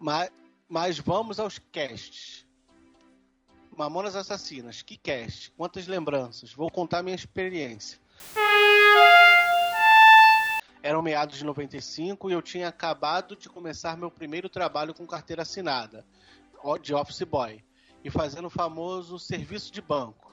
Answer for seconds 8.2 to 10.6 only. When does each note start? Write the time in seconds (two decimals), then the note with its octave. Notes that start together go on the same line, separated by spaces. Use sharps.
8.38 G#4
8.96 F5
9.75 A5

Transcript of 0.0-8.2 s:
Mas, mas vamos aos casts. Mamonas Assassinas, que cast, quantas lembranças, vou contar minha experiência.